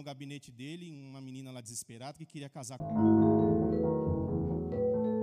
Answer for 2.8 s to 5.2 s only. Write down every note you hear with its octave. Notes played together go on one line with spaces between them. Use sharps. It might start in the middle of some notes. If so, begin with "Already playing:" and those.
Already playing: G#1
A3
G#2 E4
F#4
G#1 G#4
E2 A4
F#3
B4
D#3
F#1
E2
F#3
A2 B4
A3
A4